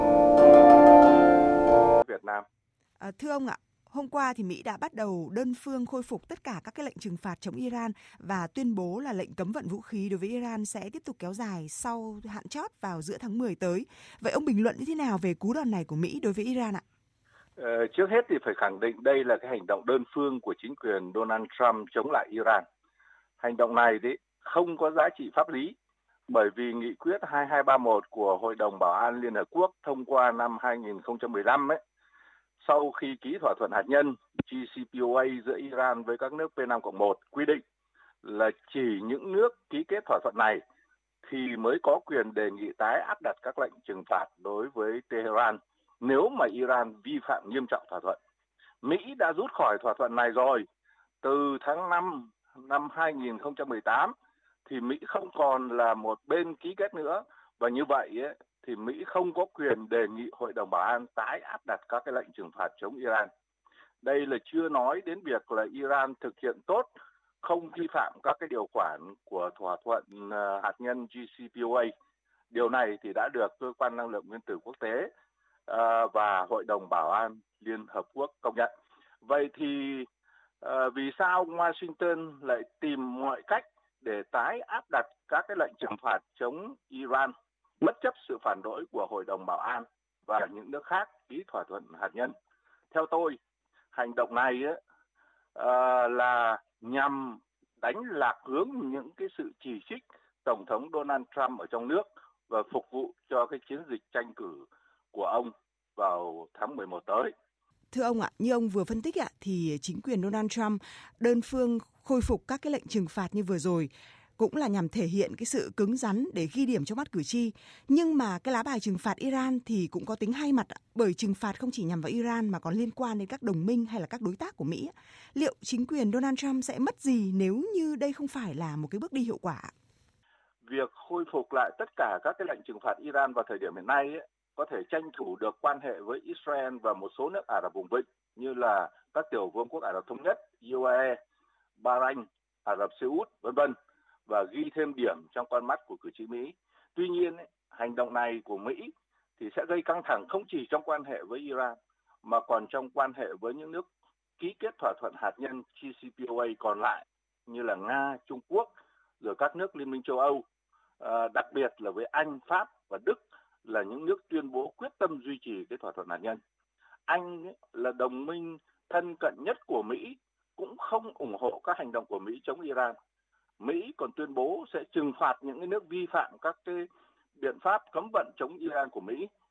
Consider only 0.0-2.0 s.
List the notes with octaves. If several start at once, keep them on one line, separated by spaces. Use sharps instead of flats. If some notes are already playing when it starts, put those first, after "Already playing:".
Already playing: A2 F3 A#3 D4
D3 F3 C4 D5 F5
D5 F5
F5 A5
D#5 G5
D3 F3 C4 F5 A5
A#2 F3 A#3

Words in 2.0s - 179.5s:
Việt Nam. À, thưa ông ạ, Hôm qua thì Mỹ đã bắt đầu đơn phương khôi phục tất cả các cái lệnh trừng phạt chống Iran và tuyên bố là lệnh cấm vận vũ khí đối với Iran sẽ tiếp tục kéo dài sau hạn chót vào giữa tháng 10 tới. Vậy ông bình luận như thế nào về cú đòn này của Mỹ đối với Iran ạ? Ờ, trước hết thì phải khẳng định đây là cái hành động đơn phương của chính quyền Donald Trump chống lại Iran. Hành động này đấy không có giá trị pháp lý bởi vì nghị quyết 2231 của Hội đồng Bảo an Liên Hợp Quốc thông qua năm 2015 ấy, sau khi ký thỏa thuận hạt nhân JCPOA giữa Iran với các nước P5 cộng 1 quy định là chỉ những nước ký kết thỏa thuận này thì mới có quyền đề nghị tái áp đặt các lệnh trừng phạt đối với Tehran nếu mà Iran vi phạm nghiêm trọng thỏa thuận. Mỹ đã rút khỏi thỏa thuận này rồi. Từ tháng 5 năm 2018 thì Mỹ không còn là một bên ký kết nữa và như vậy ấy, thì Mỹ không có quyền đề nghị Hội đồng Bảo an tái áp đặt các cái lệnh trừng phạt chống Iran. Đây là chưa nói đến việc là Iran thực hiện tốt không vi phạm các cái điều khoản của thỏa thuận ờ, hạt nhân JCPOA. Điều này thì đã được cơ quan năng lượng nguyên tử quốc tế ờ, và Hội đồng Bảo an Liên Hợp Quốc công nhận. Vậy thì ờ, vì sao Washington lại tìm mọi cách để tái áp đặt các cái lệnh trừng phạt chống Iran bất chấp sự phản đối của Hội đồng Bảo an và những nước khác ký thỏa thuận hạt nhân. Theo tôi, hành động này ấy, uh, ờ, là nhằm đánh lạc hướng những cái sự chỉ trích Tổng thống Donald Trump ở trong nước và phục vụ cho cái chiến dịch tranh cử của ông vào tháng 11 tới. Thưa ông ạ, như ông vừa phân tích ạ, thì chính quyền Donald Trump đơn phương khôi phục các cái lệnh trừng phạt như vừa rồi cũng là nhằm thể hiện cái sự cứng rắn để ghi điểm cho mắt cử tri. Nhưng mà cái lá bài trừng phạt Iran thì cũng có tính hai mặt bởi trừng phạt không chỉ nhằm vào Iran mà còn liên quan đến các đồng minh hay là các đối tác của Mỹ. Liệu chính quyền Donald Trump sẽ mất gì nếu như đây không phải là một cái bước đi hiệu quả? Việc khôi phục lại tất cả các cái lệnh trừng phạt Iran vào thời điểm hiện nay ấy, có thể tranh thủ được quan hệ với Israel và một số nước Ả Rập vùng vịnh như là các tiểu vương quốc Ả Rập thống nhất, UAE, Bahrain, Ả Rập Xê Út, vân vân và ghi thêm điểm trong con mắt của cử tri Mỹ. Tuy nhiên, hành động này của Mỹ thì sẽ gây căng thẳng không chỉ trong quan hệ với Iran mà còn trong quan hệ với những nước ký kết thỏa thuận hạt nhân JCPOA còn lại như là Nga, Trung Quốc, rồi các nước Liên minh châu Âu, à, đặc biệt là với Anh, Pháp và Đức là những nước tuyên bố quyết tâm duy trì cái thỏa thuận hạt nhân. Anh ấy, là đồng minh thân cận nhất của Mỹ cũng không ủng hộ các hành động của Mỹ chống Iran Mỹ còn tuyên bố sẽ trừng phạt những cái nước vi phạm các cái biện pháp cấm vận chống Iran của Mỹ.